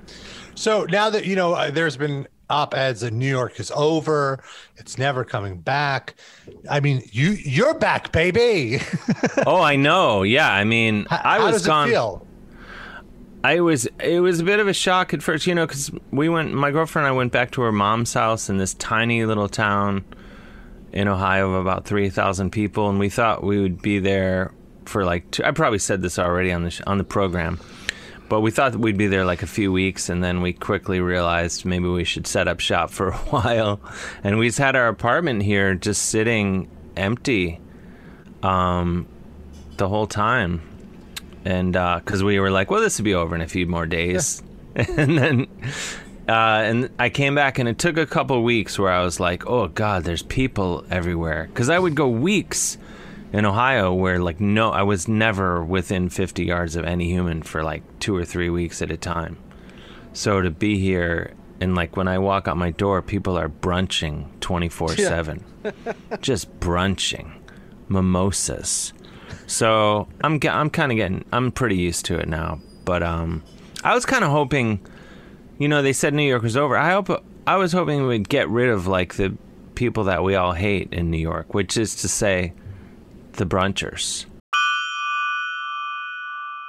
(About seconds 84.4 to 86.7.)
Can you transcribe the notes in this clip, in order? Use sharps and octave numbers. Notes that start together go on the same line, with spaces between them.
D6 E6 F#6 D#7 F#7 G7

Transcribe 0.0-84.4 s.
So now that you know, uh, there's been op-eds that New York is over. It's never coming back. I mean, you you're back, baby. oh, I know. Yeah, I mean, I How was does gone. it feel? I was it was a bit of a shock at first, you know, because we went. My girlfriend and I went back to her mom's house in this tiny little town in Ohio of about three thousand people, and we thought we would be there for like. Two, I probably said this already on the sh- on the program, but we thought we'd be there like a few weeks, and then we quickly realized maybe we should set up shop for a while, and we just had our apartment here just sitting empty, um, the whole time. And because we were like, well, this will be over in a few more days, and then uh, and I came back, and it took a couple weeks where I was like, oh god, there's people everywhere, because I would go weeks in Ohio where like no, I was never within 50 yards of any human for like two or three weeks at a time. So to be here and like when I walk out my door, people are brunching 24 seven, just brunching, mimosas. So I'm I'm kind of getting I'm pretty used to it now. But um, I was kind of hoping, you know, they said New York was over. I hope I was hoping we'd get rid of like the people that we all hate in New York, which is to say, the brunchers.